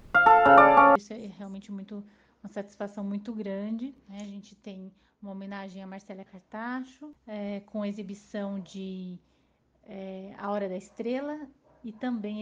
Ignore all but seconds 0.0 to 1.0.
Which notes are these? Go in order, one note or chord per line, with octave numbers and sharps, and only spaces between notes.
F5
A4
C#3
D5
C#4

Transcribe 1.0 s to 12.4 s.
Isso é realmente muito uma satisfação muito grande. Né? A gente tem uma homenagem a Marcela Cartacho, é, com exibição de é, A Hora da Estrela e também